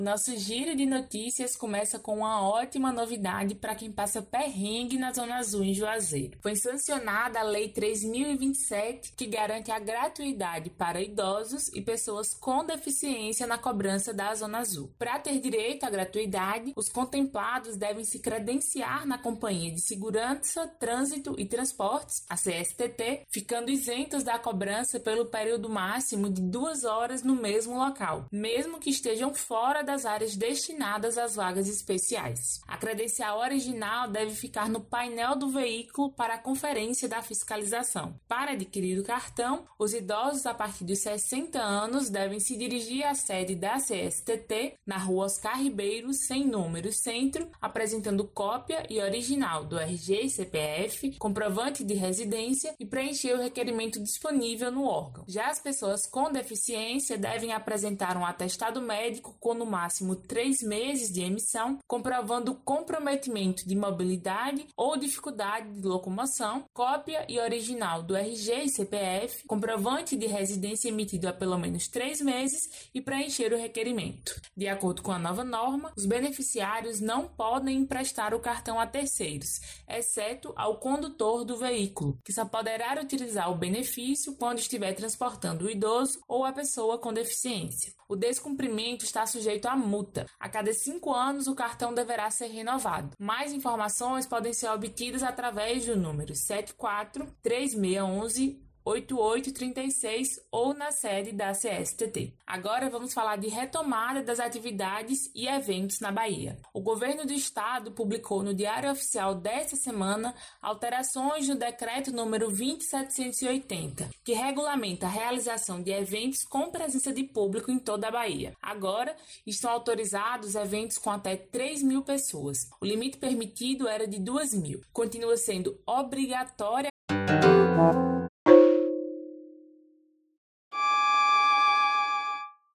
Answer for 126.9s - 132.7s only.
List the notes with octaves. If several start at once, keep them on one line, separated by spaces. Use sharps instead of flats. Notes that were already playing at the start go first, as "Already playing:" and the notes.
G2
D#3 F#3
F2 B3 F4 G4
E3
C4
D#4 F4 C5 C#5
G#5 D6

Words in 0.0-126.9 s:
nosso giro de notícias começa com uma ótima novidade para quem passa perrengue na Zona Azul em Juazeiro. Foi sancionada a Lei 3027, que garante a gratuidade para idosos e pessoas com deficiência na cobrança da Zona Azul. Para ter direito à gratuidade, os contemplados devem se credenciar na Companhia de Segurança, Trânsito e Transportes, a CSTT, ficando isentos da cobrança pelo período máximo de duas horas no mesmo local, mesmo que estejam fora das áreas destinadas às vagas especiais. A credencial original deve ficar no painel do veículo para a conferência da fiscalização. Para adquirir o cartão, os idosos a partir dos 60 anos devem se dirigir à sede da CSTT na rua Oscar Ribeiro, sem número, centro, apresentando cópia e original do RG e CPF, comprovante de residência e preencher o requerimento disponível no órgão. Já as pessoas com deficiência devem apresentar um atestado médico com no máximo três meses de emissão, comprovando comprometimento de mobilidade ou dificuldade de locomoção, cópia e original do RG e CPF, comprovante de residência emitido há pelo menos três meses e preencher o requerimento. De acordo com a nova norma, os beneficiários não podem emprestar o cartão a terceiros, exceto ao condutor do veículo, que só poderá utilizar o benefício quando estiver transportando o idoso ou a pessoa com deficiência. O descumprimento está sujeito a multa. A cada cinco anos, o cartão deverá ser renovado. Mais informações podem ser obtidas através do número 74 3611 8836 ou na sede da CSTT. Agora vamos falar de retomada das atividades e eventos na Bahia. O governo do estado publicou no Diário Oficial desta semana alterações no decreto número 20780, que regulamenta a realização de eventos com presença de público em toda a Bahia. Agora estão autorizados eventos com até 3 mil pessoas. O limite permitido era de 2 mil. Continua sendo obrigatória